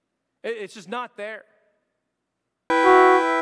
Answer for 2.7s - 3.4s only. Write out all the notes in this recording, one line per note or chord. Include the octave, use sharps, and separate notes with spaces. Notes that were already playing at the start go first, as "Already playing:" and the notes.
Already playing: E4 B4 E5 G5
F#4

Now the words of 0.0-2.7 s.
It's just not there.